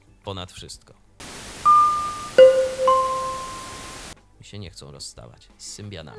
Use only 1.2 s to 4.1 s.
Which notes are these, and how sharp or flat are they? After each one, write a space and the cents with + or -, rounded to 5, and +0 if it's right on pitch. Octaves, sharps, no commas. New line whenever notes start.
D6 +40
C5 -5
C6 +5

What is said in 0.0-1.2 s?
ponad wszystko.